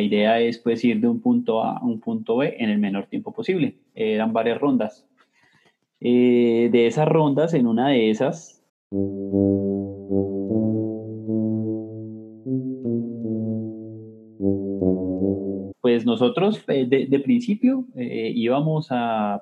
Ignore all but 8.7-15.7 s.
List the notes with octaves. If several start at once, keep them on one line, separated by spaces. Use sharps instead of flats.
G2
G2
G2
A2
A2
C3
A#2
A2
G2
F#2
G2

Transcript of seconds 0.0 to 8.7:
idea es pues ir de un punto A a un punto B en el menor tiempo posible. eran varias rondas. de esas rondas, en una de esas,